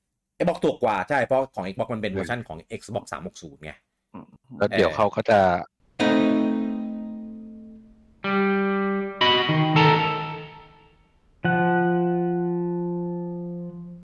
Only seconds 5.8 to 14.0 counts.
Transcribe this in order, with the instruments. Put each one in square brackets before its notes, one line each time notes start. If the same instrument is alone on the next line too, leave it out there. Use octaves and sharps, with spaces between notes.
[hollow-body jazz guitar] A3 C4 D#4 B4 D#5
[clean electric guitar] G3
F#4 D#5 B5
D#3
D#3 A4 A5 A#5
[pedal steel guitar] F3 F#5